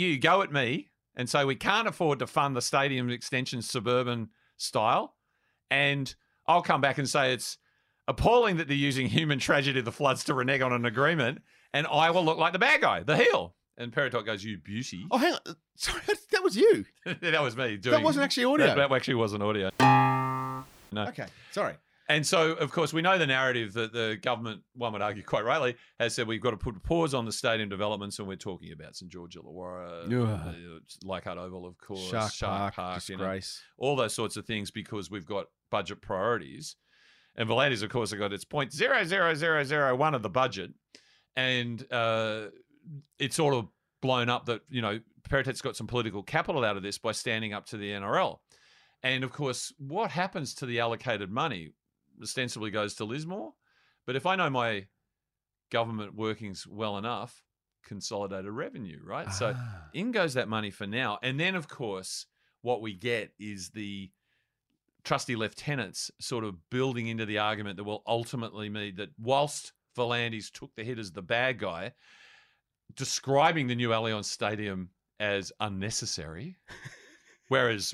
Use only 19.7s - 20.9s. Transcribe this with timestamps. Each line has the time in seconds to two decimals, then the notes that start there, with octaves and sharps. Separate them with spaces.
19.80 C3 G#5